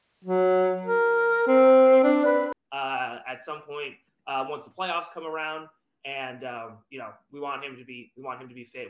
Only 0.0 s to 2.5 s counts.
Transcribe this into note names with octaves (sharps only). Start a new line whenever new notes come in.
F#3
A#4
C4
D4
B4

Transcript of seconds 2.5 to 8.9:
uh, at some point uh, once the playoffs come around and um, you know we want him to be we want him to be fit.